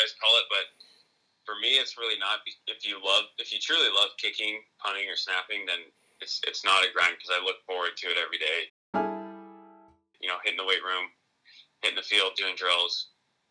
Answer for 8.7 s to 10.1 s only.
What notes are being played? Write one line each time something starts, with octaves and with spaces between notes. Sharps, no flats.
G3 E4 G#4 A4 G#5 F6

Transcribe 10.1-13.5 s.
You know, hitting the weight room, hitting the field, doing drills,